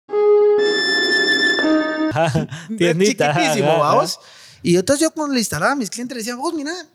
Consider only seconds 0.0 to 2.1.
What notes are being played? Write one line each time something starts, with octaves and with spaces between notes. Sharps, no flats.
G#4
A6
D#4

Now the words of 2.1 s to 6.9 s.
Chiquitísimo, vamos. Y entonces yo cuando le instalaba a mis clientes le decía, vos mira,